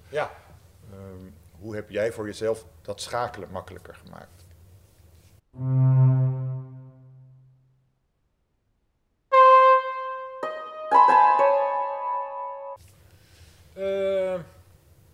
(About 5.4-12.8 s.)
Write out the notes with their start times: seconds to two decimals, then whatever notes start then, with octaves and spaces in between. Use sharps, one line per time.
5.57 C3
9.33 C5
10.43 D#5
10.91 G#5 A5 B5 C6
11.08 C5 G#5 A5 B5
11.39 C#5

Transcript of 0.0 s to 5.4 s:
Ja, Ehm, hoe heb jij voor jezelf dat schakelen makkelijker gemaakt?